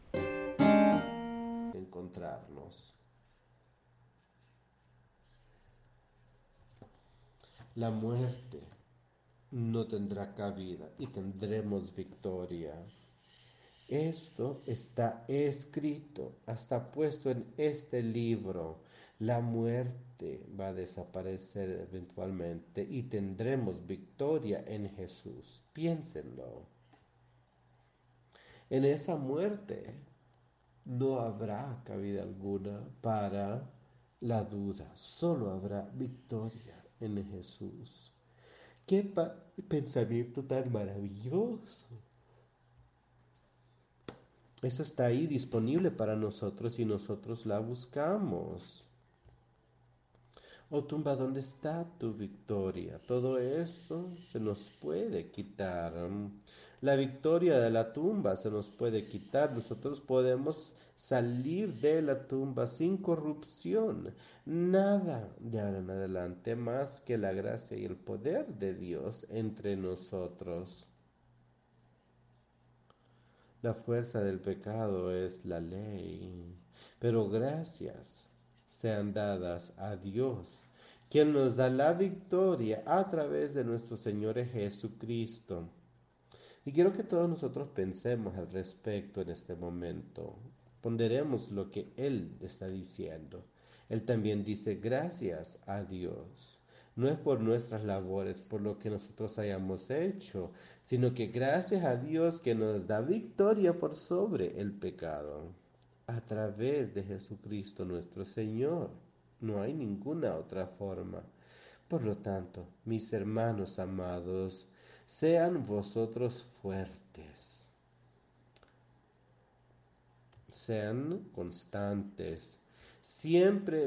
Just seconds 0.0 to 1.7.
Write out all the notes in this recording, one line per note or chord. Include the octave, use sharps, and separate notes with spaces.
D4 G4 C5
G#3 C#4 D4 E4 G4 D#5
A#3